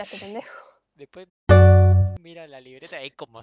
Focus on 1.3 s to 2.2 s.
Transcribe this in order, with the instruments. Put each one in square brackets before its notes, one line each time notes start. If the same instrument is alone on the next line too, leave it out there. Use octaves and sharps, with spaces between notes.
[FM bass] F#2 [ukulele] F#4 D5